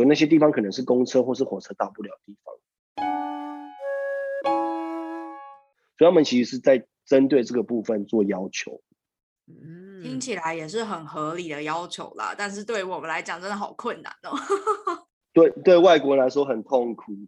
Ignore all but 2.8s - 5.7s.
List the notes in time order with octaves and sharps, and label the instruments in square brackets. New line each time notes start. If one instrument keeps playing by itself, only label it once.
[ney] D4 [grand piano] F#5 G#5
[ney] C#5
[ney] E4 [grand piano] C#5 G#5